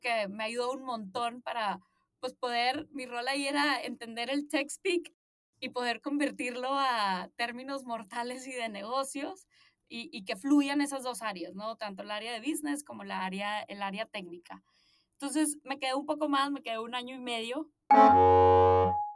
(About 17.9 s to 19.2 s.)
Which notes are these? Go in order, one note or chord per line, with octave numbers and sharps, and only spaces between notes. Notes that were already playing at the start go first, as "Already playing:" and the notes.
A3 C4 C#4 G#5
F#2